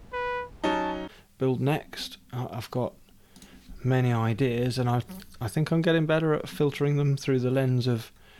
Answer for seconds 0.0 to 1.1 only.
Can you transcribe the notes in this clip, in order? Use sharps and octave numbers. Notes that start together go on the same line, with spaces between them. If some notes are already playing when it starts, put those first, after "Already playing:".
B4
F#3 C#4 D#4 A5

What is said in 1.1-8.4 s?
build next. I've got many ideas, and I I think I'm getting better at filtering them through the lens of